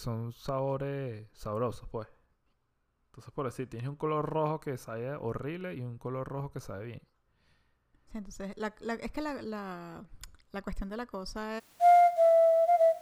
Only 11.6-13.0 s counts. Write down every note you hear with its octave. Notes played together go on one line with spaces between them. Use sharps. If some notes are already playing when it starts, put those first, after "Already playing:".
F5
E5
F5
E5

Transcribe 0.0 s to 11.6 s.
son sabores sabrosos, pues. Entonces, por decir, tienes un color rojo que sabe horrible y un color rojo que sabe bien. Sí, entonces, la, la- es que la, la, la cuestión de la cosa